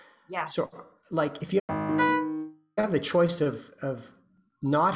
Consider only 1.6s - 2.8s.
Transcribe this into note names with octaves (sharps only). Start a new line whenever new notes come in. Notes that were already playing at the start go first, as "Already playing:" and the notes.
G#1
D#3
B4
D#3